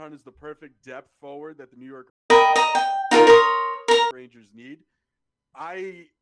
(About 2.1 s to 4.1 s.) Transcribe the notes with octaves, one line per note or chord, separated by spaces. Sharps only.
A#4 D#5 G5 B5
D#5 A#5
G5
D#4 F4 A4 A#4
A#4 C#5 C6 D#6
A#4 A#5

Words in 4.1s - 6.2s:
Rangers need. I